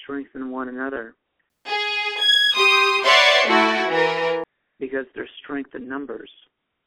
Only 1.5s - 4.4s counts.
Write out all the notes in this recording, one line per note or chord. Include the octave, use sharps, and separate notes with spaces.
G#4
G#6
G4 C6 D#6
B4 C#5 D5 E5 F#5 C6
A3 E4 F#4
E3 A#4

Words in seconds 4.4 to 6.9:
because there's strength in numbers.